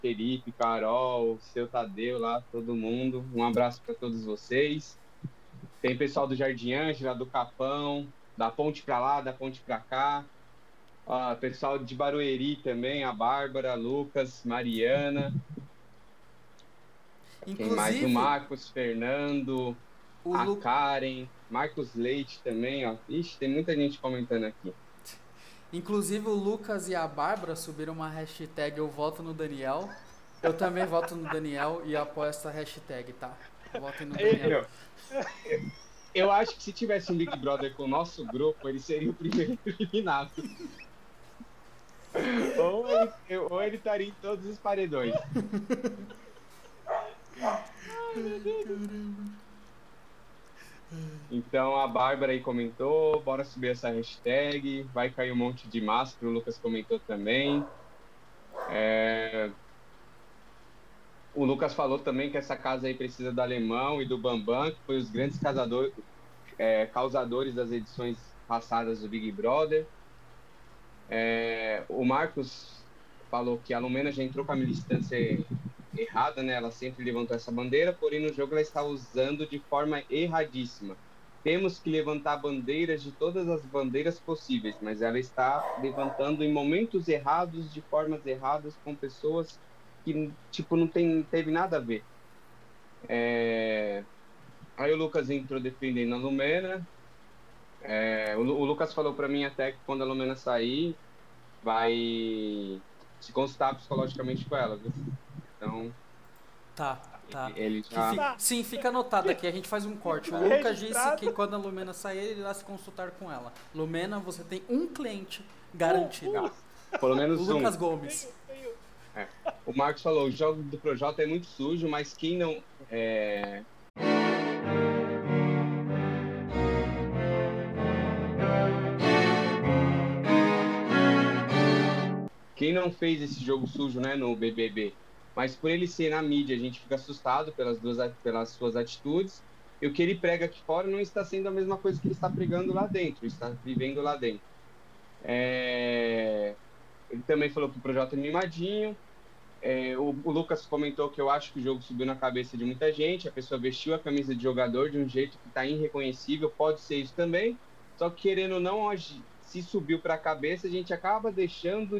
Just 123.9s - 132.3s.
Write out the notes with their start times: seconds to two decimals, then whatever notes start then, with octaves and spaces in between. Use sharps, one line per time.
123.98 E3 A3 D4 F#4 A#4
124.60 G#2 D#3 G3 A#3
125.23 D3 F#3 A#3
125.85 F#2 D3 G3 B3
126.49 C2 B2 F#3 A#3 D#4
127.11 C3 F3 A3
127.73 E2 C3 D#3 F#3 A3
128.36 C3 E3 G3
128.98 A#2 F3 A3 D4 F#4
129.61 F2 C#3 F3
130.24 D#3 G#3 B3 D#4
130.86 B2 F#3 A3 C#4 F#4
131.49 C#3 F#3 A3 D4 G4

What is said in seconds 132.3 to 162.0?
quem não fez esse jogo sujo, né, no BBB, mas por ele ser na mídia, a gente fica assustado pelas duas pelas suas atitudes. E o que ele prega aqui fora não está sendo a mesma coisa que ele está pregando lá dentro, está vivendo lá dentro. É, Ele também falou que o Projota é mimadinho. É, o, o Lucas comentou que eu acho que o jogo subiu na cabeça de muita gente. A pessoa vestiu a camisa de jogador de um jeito que está irreconhecível. Pode ser isso também. Só que querendo ou não, hoje, se subiu para a cabeça, a gente acaba deixando